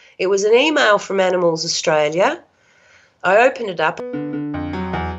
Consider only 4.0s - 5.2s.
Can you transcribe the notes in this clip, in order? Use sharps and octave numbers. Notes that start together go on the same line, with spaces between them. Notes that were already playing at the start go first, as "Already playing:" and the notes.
Already playing: B3
D3
D3
F2
F#3
E2